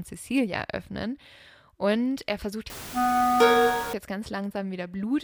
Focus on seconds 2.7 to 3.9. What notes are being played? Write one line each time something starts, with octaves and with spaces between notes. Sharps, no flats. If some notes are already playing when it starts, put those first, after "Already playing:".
B3
A#4 C#5 F#5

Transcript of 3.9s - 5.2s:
jetzt ganz langsam wieder Blut